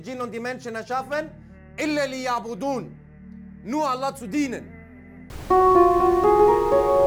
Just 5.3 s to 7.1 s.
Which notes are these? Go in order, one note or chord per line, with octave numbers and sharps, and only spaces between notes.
F#4
F4
F#4
G#4
G#4
A#4
C#5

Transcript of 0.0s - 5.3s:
Djinn und die Menschen erschaffen, illa liyabudun. Nur Allah zu dienen.